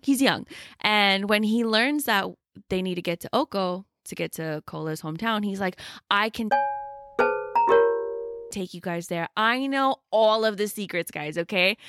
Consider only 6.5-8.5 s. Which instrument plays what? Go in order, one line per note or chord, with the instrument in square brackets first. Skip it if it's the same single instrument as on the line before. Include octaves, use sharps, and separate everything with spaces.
[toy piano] C#5 G#5
G#4 B4 C5 A5
A#5
F4 G4 A#4 C#5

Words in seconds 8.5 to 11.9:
take you guys there. I know all of the secrets, guys, okay?